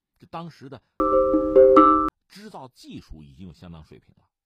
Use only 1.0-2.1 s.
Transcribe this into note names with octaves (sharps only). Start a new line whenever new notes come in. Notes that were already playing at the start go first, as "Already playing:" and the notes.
Already playing: D#4 G4 C5 D6 E6
G4 C5
D#4
G4 C5
D#4 D6 E6